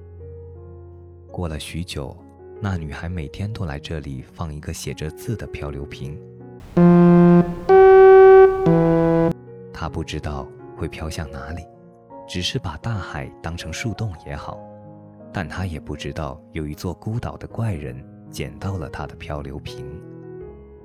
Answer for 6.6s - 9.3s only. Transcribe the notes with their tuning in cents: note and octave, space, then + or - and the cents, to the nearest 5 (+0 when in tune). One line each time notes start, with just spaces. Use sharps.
F3 -5
G4 -45
E3 +5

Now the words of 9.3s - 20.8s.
她不知道会飘向哪里，只是把大海当成树洞也好。但他也不知道，有一座孤岛的怪人捡到了他的漂流瓶。